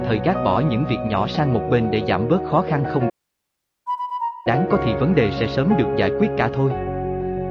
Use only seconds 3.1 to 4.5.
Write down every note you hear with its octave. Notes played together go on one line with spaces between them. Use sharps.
B5
B5
B5
A#5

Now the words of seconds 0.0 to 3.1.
thời gác bỏ những việc nhỏ sang một bên để giảm bớt khó khăn không